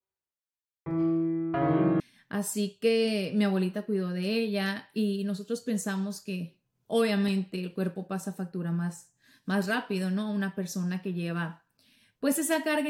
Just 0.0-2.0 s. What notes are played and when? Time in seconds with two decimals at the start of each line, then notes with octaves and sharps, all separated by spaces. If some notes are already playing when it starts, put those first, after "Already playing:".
0.86 E3
1.54 C#3
1.61 D#3
1.69 E3
1.76 F#3